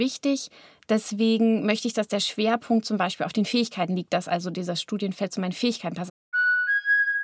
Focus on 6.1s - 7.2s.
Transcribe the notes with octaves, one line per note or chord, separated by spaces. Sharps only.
F#6
G#6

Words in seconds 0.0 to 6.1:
wichtig. Deswegen möchte ich, dass der Schwerpunkt zum Beispiel auf den Fähigkeiten liegt, dass also dieser Studienfeld zu meinen Fähigkeiten passt.